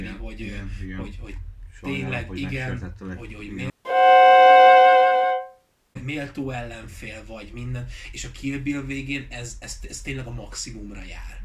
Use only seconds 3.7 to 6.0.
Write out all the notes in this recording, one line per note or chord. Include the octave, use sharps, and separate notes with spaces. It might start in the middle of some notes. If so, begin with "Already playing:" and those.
C5 F#5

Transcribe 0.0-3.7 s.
igen, hogy, igen, igen. hogy, hogy tényleg, hogy igen, hogy, hogy igen.